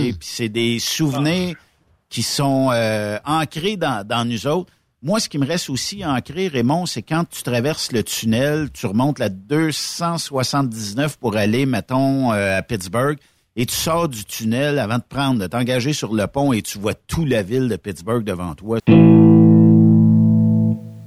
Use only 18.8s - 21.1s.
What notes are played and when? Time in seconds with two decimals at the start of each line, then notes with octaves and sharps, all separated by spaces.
18.89 A2 E3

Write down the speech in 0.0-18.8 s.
Puis c'est des souvenirs qui sont euh, ancrés dans, dans nous autres. Moi, ce qui me reste aussi ancré, Raymond, c'est quand tu traverses le tunnel, tu remontes la 279 pour aller, mettons, euh, à Pittsburgh, et tu sors du tunnel avant de prendre, de t'engager sur le pont et tu vois toute la ville de Pittsburgh devant toi.